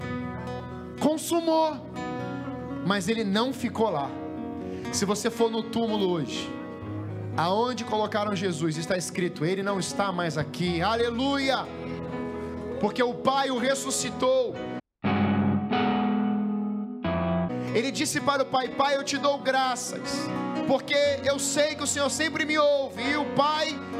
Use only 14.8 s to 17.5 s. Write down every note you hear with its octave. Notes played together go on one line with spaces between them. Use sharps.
G2 C#3 G#3 F#4
G#3 B3 G#4 A4 F#5
F2 E4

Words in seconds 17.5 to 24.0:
Ele disse para o Pai: Pai, eu te dou graças, porque eu sei que o Senhor sempre me ouve. E o Pai